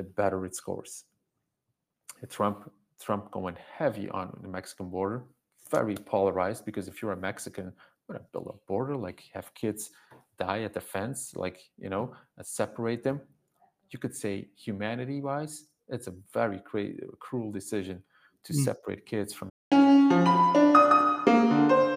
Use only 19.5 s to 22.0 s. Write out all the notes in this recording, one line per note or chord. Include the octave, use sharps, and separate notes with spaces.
C#4
F3
B5
D4
D#6
D#6
A#3
D3
C5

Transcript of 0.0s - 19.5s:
better it scores. Trump, Trump going heavy on the Mexican border, very polarized because if you're a Mexican, what a build a border, like have kids die at the fence, like you know, separate them. You could say humanity-wise, it's a very cra- cruel decision to Mm. separate kids from